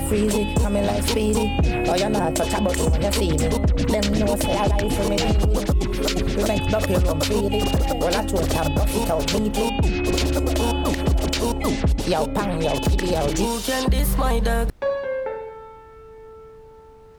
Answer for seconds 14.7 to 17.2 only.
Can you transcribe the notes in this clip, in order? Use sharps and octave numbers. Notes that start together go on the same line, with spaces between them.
C#5
C5
A4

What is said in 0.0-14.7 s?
freezy, and me life speedy. Oh, you not a button when you see me. Them know say I lie for me We make up your freely. Well, I told them bust it out neatly. Yo, pang, yo, kitty, yo, Who can this my dog